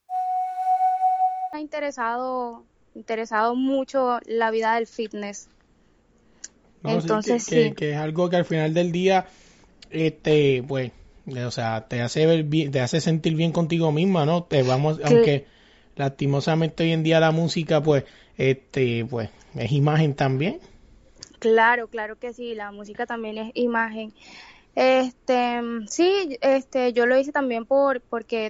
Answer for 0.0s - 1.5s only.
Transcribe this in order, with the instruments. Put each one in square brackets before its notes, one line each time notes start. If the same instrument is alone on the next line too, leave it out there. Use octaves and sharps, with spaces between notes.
[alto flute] F#5